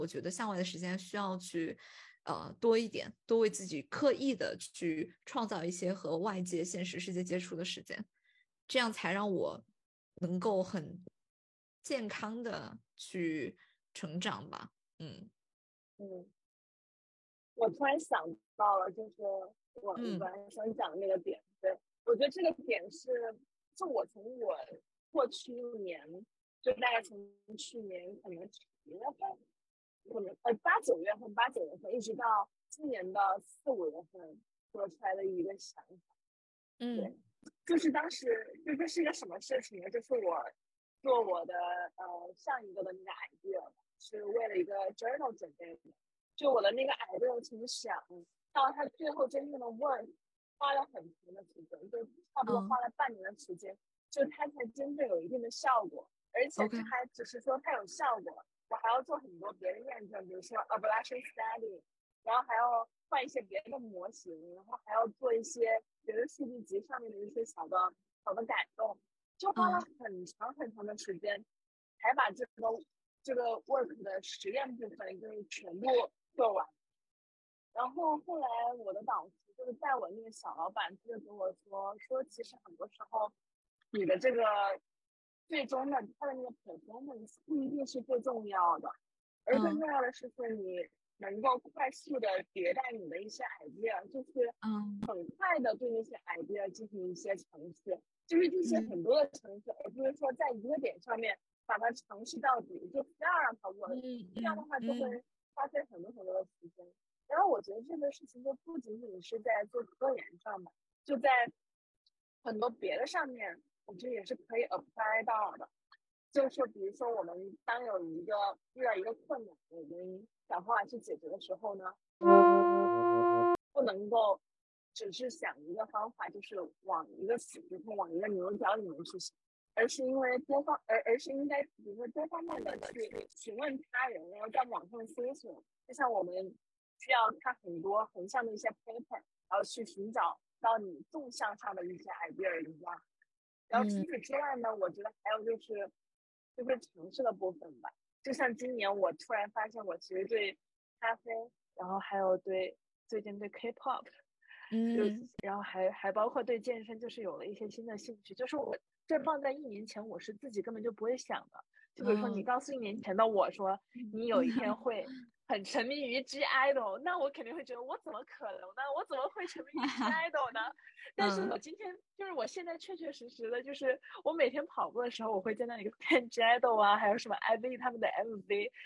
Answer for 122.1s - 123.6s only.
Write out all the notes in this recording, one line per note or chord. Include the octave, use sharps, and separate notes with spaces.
G3 F4
G3
G3
A#2
A#2
A#2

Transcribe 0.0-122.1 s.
我觉得向外的时间需要去。呃，多一点，多为自己刻意的去创造一些和外界现实世界接触的时间，这样才让我能够很健康的去成长吧。嗯嗯，我突然想到了，就是我嗯本来想讲的那个点，对我觉得这个点是，就我从我过去一年，就大概从去年可能十月份。可能呃八九月份，八九月份一直到今年的四五月份做出来的一个想法，嗯，就是当时就这是一个什么事情呢？就是我 做我的呃上一个的那个 idea 是为了一个 journal 准备的，就我的那个 idea 从想 到它最后真正的 work 花了很长的时间，就差不多花了半年的时间，就它才真正有一定的效果，而且它还只是说它有效果。我还要做很多别的验证，比如说 ablation study，然后还要换一些别的模型，然后还要做一些别的数据集上面的一些小的小的改动，就花了很长很长的时间，才把这个 这个 work 的实验部分就是全部 做完。然后后来我的导师就是带我那个小老板，他就跟我说说，其实很多时候你的这个。最终的他的那个 performance 不一定是最重要的，而更重要的是说你 能够快速的迭代你的一些 idea，就是嗯很快的对那些 idea 进行一些尝试，就是进行很多的尝试，而不是说在一个点上面把它尝试到底，就不要让它 work，这样的话就会花费很多很多的时间。然后我觉得这个事情就不仅仅是在做科研上吧，就在很多别的上面。我觉得也是可以 apply 到的，就是比如说我们当有一个遇到一个困难，我们想办法去解决的时候呢，